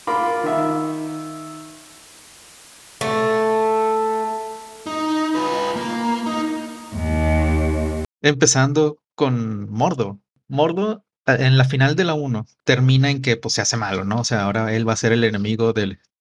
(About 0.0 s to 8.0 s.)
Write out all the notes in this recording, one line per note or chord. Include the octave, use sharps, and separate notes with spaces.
F4 A#4 B5 D6
D#3 E5
A3
D#4
F4 B4
A#3
D#4
D#2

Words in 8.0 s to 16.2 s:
Empezando con Mordo. Mordo en la final de la 1 termina en que pues se hace malo, ¿no? O sea, ahora él va a ser el enemigo de